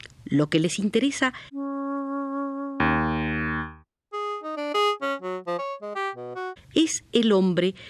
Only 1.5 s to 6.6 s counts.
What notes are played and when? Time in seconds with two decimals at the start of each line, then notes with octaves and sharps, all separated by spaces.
1.51 C#4
2.80 D#2
4.13 G#4
4.43 D#4
4.57 D4
4.75 G#4
5.02 C#4
5.22 F#3
5.47 F3
5.59 C#5
5.82 G#3
5.96 G4
6.15 B2
6.36 F#4